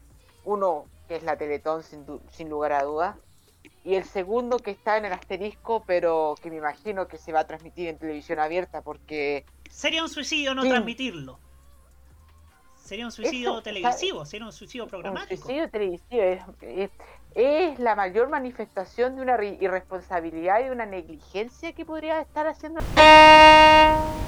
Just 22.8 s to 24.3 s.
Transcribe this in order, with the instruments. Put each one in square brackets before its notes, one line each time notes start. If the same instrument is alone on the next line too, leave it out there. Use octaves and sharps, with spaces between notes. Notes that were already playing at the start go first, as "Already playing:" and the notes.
[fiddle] D#4